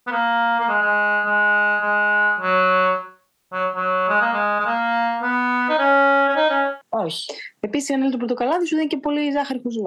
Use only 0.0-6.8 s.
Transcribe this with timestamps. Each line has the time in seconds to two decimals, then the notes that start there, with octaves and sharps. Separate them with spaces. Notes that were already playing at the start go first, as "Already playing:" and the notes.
0.07 B3
0.11 A#3
0.60 A#3
0.69 G#3
0.82 G#3
1.25 G#3
1.81 G#3
2.39 F#3
3.53 F#3
3.75 F#3
4.09 G#3
4.21 A#3
4.33 G#3
4.60 G#3
4.66 A#3
5.23 B3
5.69 D#4
5.79 C#4
6.29 C#4
6.36 D#4
6.50 C#4